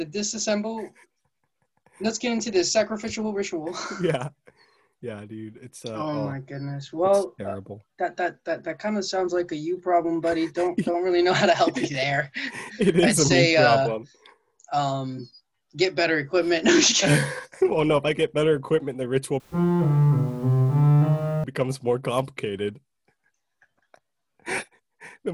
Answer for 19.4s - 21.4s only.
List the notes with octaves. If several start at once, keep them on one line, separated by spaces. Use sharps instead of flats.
F3
D3
B2
C3
D3
D#3